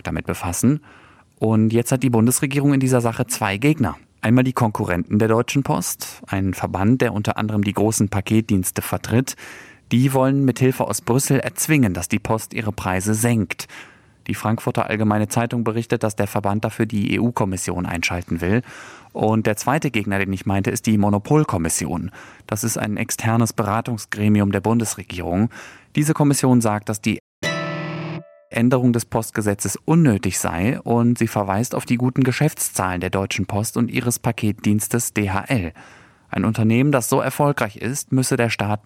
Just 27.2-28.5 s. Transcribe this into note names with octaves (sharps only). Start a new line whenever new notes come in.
D#3 F3 D5 E5 B5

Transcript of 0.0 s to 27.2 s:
damit befassen. Und jetzt hat die Bundesregierung in dieser Sache zwei Gegner. Einmal die Konkurrenten der Deutschen Post, ein Verband, der unter anderem die großen Paketdienste vertritt. Die wollen mit Hilfe aus Brüssel erzwingen, dass die Post ihre Preise senkt. Die Frankfurter Allgemeine Zeitung berichtet, dass der Verband dafür die EU-Kommission einschalten will. Und der zweite Gegner, den ich meinte, ist die Monopolkommission. Das ist ein externes Beratungsgremium der Bundesregierung. Diese Kommission sagt, dass die